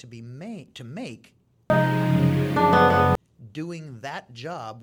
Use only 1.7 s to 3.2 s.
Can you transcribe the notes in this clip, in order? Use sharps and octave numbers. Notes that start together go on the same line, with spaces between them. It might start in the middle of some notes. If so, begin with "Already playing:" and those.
Already playing: C3 F3 G#3 D#4
F#2 C#3 F3 G#3
D4
B3
B3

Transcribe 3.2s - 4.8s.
doing that job